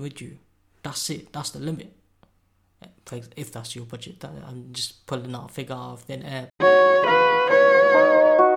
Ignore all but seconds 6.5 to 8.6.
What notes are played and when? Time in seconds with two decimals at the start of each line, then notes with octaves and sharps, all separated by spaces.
6.62 F#4 C#5
7.06 B4 F5
7.50 B4 C#5
7.94 D#4
8.38 F#4